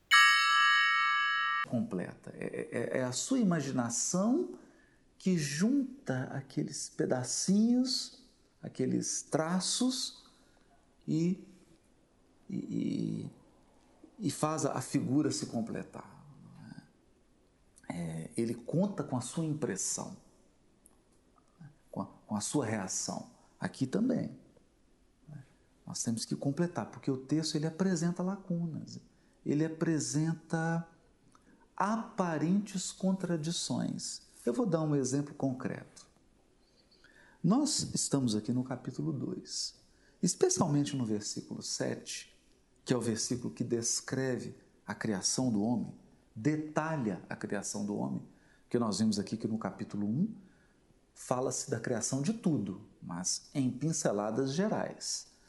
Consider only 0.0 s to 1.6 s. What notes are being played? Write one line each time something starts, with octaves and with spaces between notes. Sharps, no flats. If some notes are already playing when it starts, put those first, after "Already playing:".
D6 E6 G#6 A#6 C#7 F#7